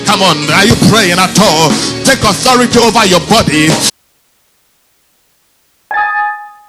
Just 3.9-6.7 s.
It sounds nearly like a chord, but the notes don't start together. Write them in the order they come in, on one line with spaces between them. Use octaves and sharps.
G#5 A6 D#6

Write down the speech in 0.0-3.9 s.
Come on. Are you praying at all? Take authority authority over your body.